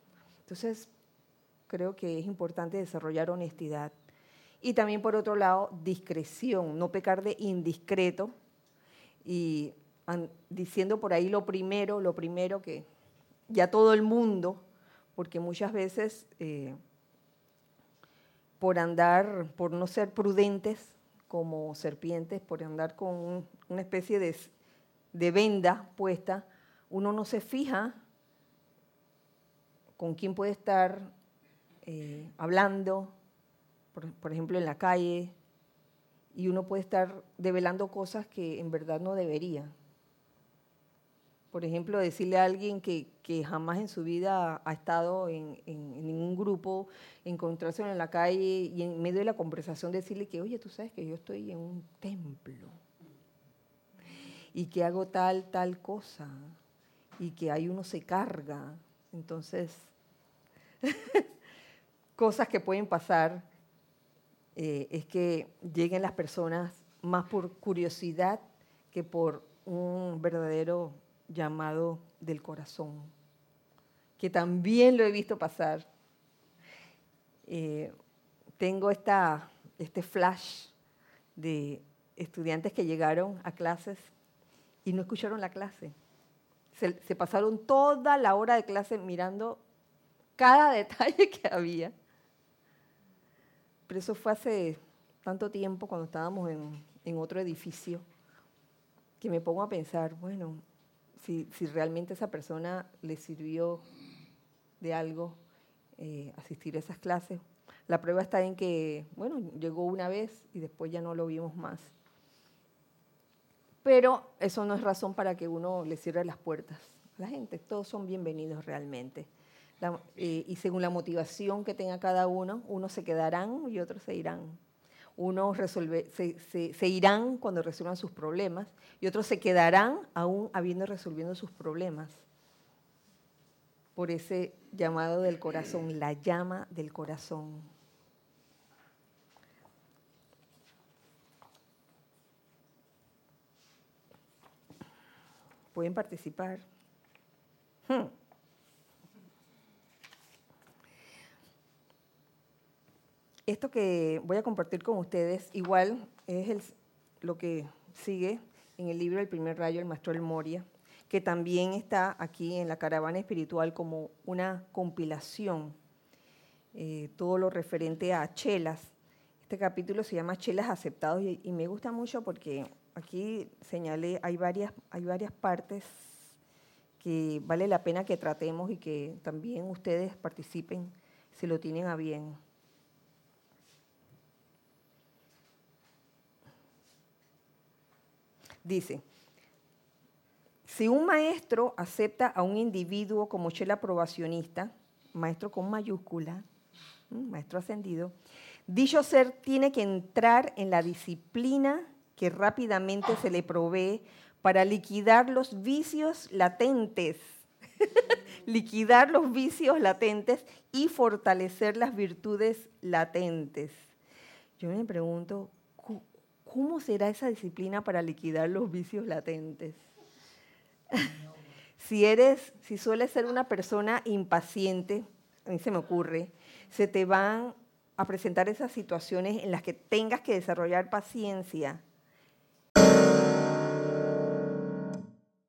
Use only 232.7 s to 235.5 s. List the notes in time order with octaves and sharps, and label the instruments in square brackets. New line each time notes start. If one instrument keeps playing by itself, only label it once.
[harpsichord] D3 D#3 F#3 G#3 C4 D#4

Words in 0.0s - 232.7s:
Entonces, creo que es importante desarrollar honestidad. Y también, por otro lado, discreción, no pecar de indiscreto. Y diciendo por ahí lo primero, lo primero que ya todo el mundo, porque muchas veces eh, por andar, por no ser prudentes como serpientes, por andar con una especie de, de venda puesta, uno no se fija con quién puede estar eh, hablando, por, ejemplo, en la calle, y uno puede estar develando cosas que en verdad no debería. Por ejemplo, decirle a alguien que, jamás en su vida ha estado en, ningún grupo, encontrarse en la calle y en medio de la conversación decirle que, oye, tú sabes que yo estoy en un templo y que hago tal, tal cosa y que ahí uno se carga. Entonces, cosas que pueden pasar eh, es que lleguen las personas más por curiosidad que por un verdadero llamado del corazón, que también lo he visto pasar. Eh, tengo esta, este flash de estudiantes que llegaron a clases y no escucharon la clase. Se, se pasaron toda la hora de clase mirando cada detalle que había. Pero eso fue hace tanto tiempo cuando estábamos en, otro edificio que me pongo a pensar, bueno, si, si realmente esa persona le sirvió de algo eh, asistir a esas clases. La prueba está en que, bueno, llegó una vez y después ya no lo vimos más. Pero eso no es razón para que uno le cierre las puertas a la gente. Todos son bienvenidos realmente. Y según la motivación que tenga cada uno, unos se quedarán y otros se irán. Unos se, irán cuando resuelvan sus problemas y otros se quedarán aún habiendo resolviendo sus problemas. Por ese llamado del corazón, la llama del corazón. Pueden participar. Hmm. Esto que voy a compartir con ustedes igual es lo que sigue en el libro El primer rayo del maestro El Moria, que también está aquí en la caravana espiritual como una compilación, eh, todo lo referente a chelas. Este capítulo se llama Chelas aceptados y, y, me gusta mucho porque aquí señalé, hay varias, hay varias partes que vale la pena que tratemos y que también ustedes participen si lo tienen a bien. Dice, si un maestro acepta a un individuo como chela aprobacionista, maestro con mayúscula, maestro ascendido, Dicho ser tiene que entrar en la disciplina que rápidamente se le provee para liquidar los vicios latentes, liquidar los vicios latentes y fortalecer las virtudes latentes. Yo me pregunto, ¿cómo será esa disciplina para liquidar los vicios latentes? si eres, si sueles ser una persona impaciente, a mí se me ocurre, se te van a presentar esas situaciones en las que tengas que desarrollar paciencia,